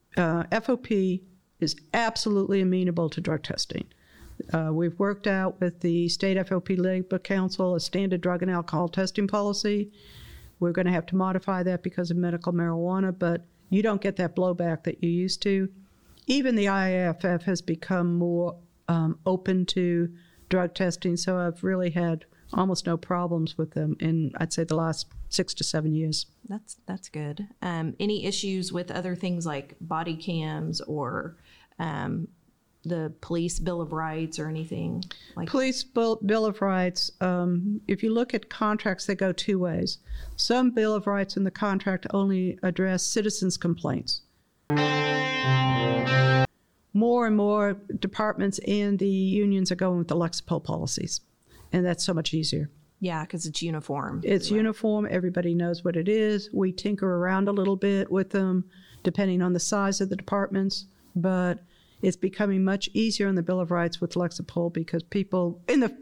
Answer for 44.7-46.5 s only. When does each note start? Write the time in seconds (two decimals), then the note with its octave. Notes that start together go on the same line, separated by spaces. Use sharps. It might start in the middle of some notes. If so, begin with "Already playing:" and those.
Already playing: D3
44.78 C4
45.42 C3
45.74 A#2
46.06 C3 C4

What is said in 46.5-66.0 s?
More and more departments and the unions are going with the lexipol policies and that's so much easier. Yeah because it's uniform. It's right. uniform. Everybody knows what it is. We tinker around a little bit with them depending on the size of the departments but it's becoming much easier in the Bill of Rights with Lexipol because people in the